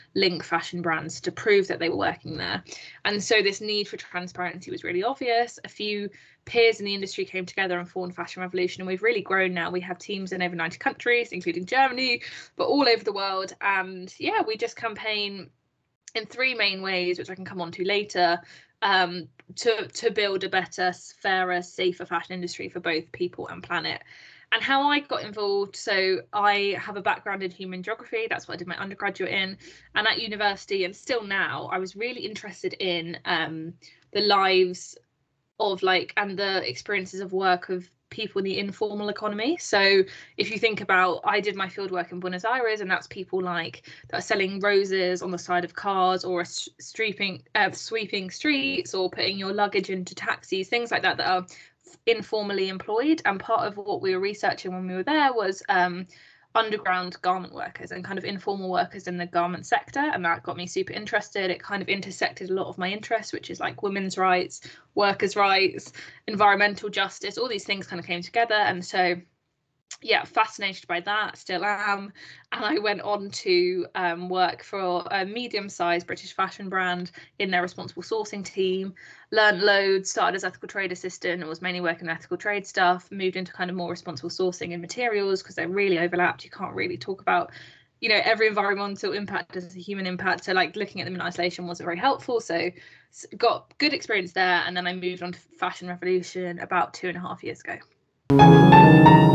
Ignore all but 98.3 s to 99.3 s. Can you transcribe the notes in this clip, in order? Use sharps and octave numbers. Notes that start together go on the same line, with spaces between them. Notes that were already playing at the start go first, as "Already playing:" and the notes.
Already playing: C#3
E2 G#5
F#3
A5
D#3
E2 A#5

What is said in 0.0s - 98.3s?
link fashion brands to prove that they were working there. And so this need for transparency was really obvious. A few peers in the industry came together and formed Fashion Revolution, and we've really grown now. We have teams in over 90 countries, including Germany, but all over the world. And yeah, we just campaign in three main ways, which I can come on to later um, to to build a better, fairer, safer fashion industry for both people and planet. And how I got involved, so I have a background in human geography. That's what I did my undergraduate in, and at university, and still now, I was really interested in um, the lives of like and the experiences of work of people in the informal economy. So if you think about, I did my field work in Buenos Aires, and that's people like that are selling roses on the side of cars, or sweeping uh, sweeping streets, or putting your luggage into taxis, things like that that are informally employed. And part of what we were researching when we were there was um, underground garment workers and kind of informal workers in the garment sector and that got me super interested. It kind of intersected a lot of my interests which is like women's rights workers rights environmental justice all these things kind of came together and so yeah, fascinated by that, still am. And I went on to um, work for a medium sized British fashion brand in their responsible sourcing team, learned loads, started as ethical trade assistant, and was mainly working ethical trade stuff, moved into kind of more responsible sourcing and materials because they're really overlapped. You can't really talk about you know every environmental impact as a human impact so like looking at them in isolation wasn't very helpful so got good experience there and then i moved on to fashion revolution about two and a half years ago